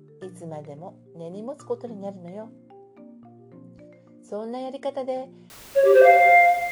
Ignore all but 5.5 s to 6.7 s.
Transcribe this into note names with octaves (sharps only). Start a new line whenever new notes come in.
C#5
G4
C5
F5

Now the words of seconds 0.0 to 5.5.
いつまでも根に持つことになるのよ。そんなやり方で